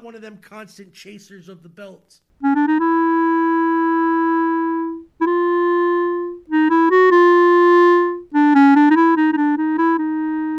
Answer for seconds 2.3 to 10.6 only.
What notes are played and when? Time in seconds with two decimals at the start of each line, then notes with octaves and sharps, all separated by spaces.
2.43 C#4
2.55 D4
2.67 D#4
2.80 E4
5.21 E4
5.27 F4
6.50 D#4
6.70 E4
6.91 F#4
7.11 F4
8.35 D4
8.55 C#4
8.76 D4
8.91 D#4
8.96 E4
9.17 D#4
9.33 D#4
9.37 D4
9.58 D#4
9.78 E4
9.99 D#4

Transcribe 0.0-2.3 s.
one of them constant chasers of the belts.